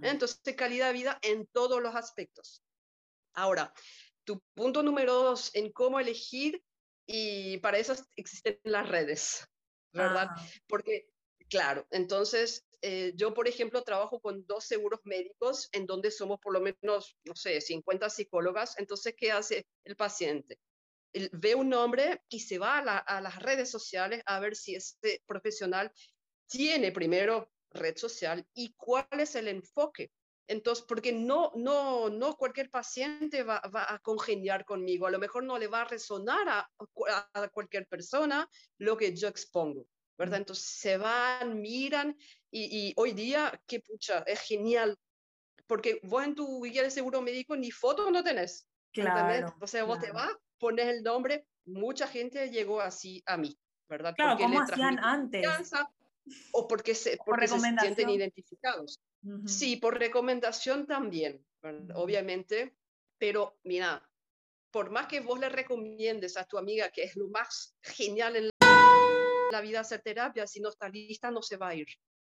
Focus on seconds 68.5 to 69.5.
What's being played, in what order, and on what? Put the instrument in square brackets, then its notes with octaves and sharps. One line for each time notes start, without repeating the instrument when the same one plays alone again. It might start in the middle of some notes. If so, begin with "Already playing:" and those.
[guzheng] B4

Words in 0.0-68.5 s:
Entonces, calidad de vida en todos los aspectos. Ahora, tu punto número dos en cómo elegir, y para eso existen las redes, ¿verdad? Ah. Porque, claro, entonces eh, yo, por ejemplo, trabajo con dos seguros médicos en donde somos por lo menos, no sé, 50 psicólogas. Entonces, ¿qué hace el paciente? ve un nombre y se va a, las redes sociales a ver si este profesional tiene primero red social y cuál es el enfoque. Entonces, porque no, no, no cualquier paciente va, a congeniar conmigo, a lo mejor no le va a resonar a, a cualquier persona lo que yo expongo. ¿verdad? Entonces se van, miran y, hoy día, qué pucha, es genial, porque vos en tu guía de seguro médico ni foto no tenés. Claro. O sea, vos te vas, pones el nombre, mucha gente llegó así a mí, ¿verdad? Claro, porque como hacían antes. O porque se, porque se sienten identificados. Sí, por recomendación también, obviamente, pero mira, por más que vos le recomiendes a tu amiga que es lo más genial en